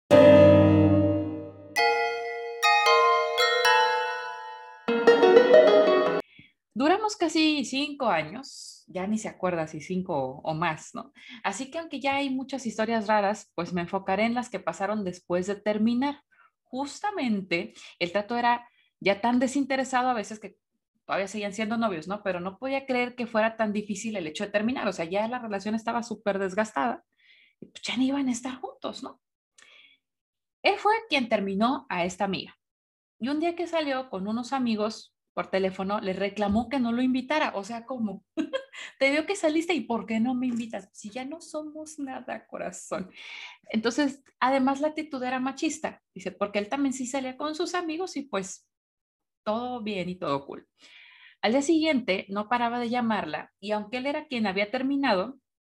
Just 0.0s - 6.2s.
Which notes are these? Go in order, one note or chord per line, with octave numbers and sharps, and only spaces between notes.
G2 D#3 C4 D4
A#4 F5 G#5 B6
F5 G#5 D#6 A#6
A#4 D#5 F5 C6
B4 F5 E6 F6 A#6
A5 B5 E6 F#6 G#6 A#6
A#3
A#4
F#4
B4
D#5
G#4
F#4
E3